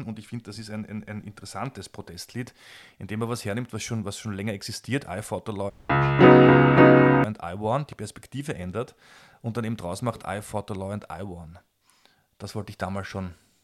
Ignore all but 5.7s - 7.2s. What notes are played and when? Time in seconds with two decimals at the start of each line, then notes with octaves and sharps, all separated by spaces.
5.89 C#2
6.19 C#3 F#3 B3 D#4
6.48 C#2
6.77 C#3 F#3 B3 D#4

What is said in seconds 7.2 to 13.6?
and I won, die Perspektive ändert und dann eben draus macht, I fought the law and I won. Das wollte ich damals schon,